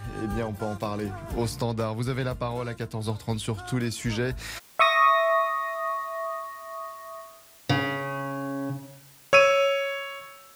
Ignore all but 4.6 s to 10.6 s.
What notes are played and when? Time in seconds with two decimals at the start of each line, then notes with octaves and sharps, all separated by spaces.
4.79 E5 C#6 D#6 A#6
7.69 C#3
9.33 C#5 E6 D#7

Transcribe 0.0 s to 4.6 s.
Eh bien, on peut en parler au standard. Vous avez la parole à 14h30 sur tous les sujets.